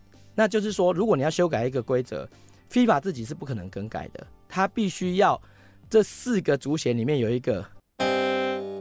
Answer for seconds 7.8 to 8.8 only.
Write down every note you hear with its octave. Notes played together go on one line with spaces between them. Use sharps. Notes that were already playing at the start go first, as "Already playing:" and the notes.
G2 C4 D#5 G#5